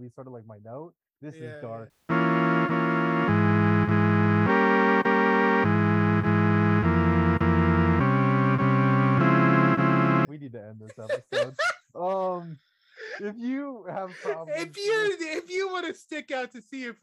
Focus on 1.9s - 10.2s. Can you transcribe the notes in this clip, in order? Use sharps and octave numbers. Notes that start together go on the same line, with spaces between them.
E3 A#3 C#4 F4
E3 A#3 C#4 F4
G#2 E3 G#3
G#2 E3 G#3
G3 A#3 C#4 G4 A#4
G3 A#3 C#4 G4 A#4
G#2 E3 G#3
G#2 E3 G#3
F2 E3 A#3
F2 E3 A#3
C3 G3 C#4
C3 G3 C#4
C#3 F3 G#3 C4 E4
C#3 F3 G#3 C4 E4